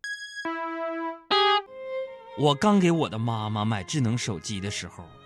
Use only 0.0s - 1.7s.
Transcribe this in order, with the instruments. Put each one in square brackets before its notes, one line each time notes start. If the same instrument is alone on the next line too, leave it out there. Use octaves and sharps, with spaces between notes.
[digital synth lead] G#6
E4
[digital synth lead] G4 [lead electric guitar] G#4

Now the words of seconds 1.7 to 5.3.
我刚给我的妈妈买智能手机的时候，